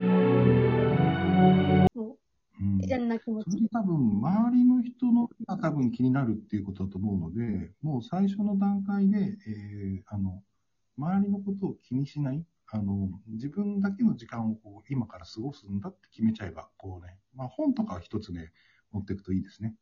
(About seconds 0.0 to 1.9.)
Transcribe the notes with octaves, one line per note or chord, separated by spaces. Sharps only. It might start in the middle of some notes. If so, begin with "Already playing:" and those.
Already playing: B2 F#3 C#4 A4
E2 B2 G3 A4
F#2 C#3 E3 F#5
F#2 D3 F#3 F#5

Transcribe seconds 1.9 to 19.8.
もうんう、自然な気持ち。それ多分、周りの人のが多分気になるっていうことだと思うので、もう最初の段階で、えーあの、周りのことを気にしない、あの、自分だけの時間をこう今から過ごすんだって決めちゃえば、こうね、まあ本とかは一つね、持っていくといいですね。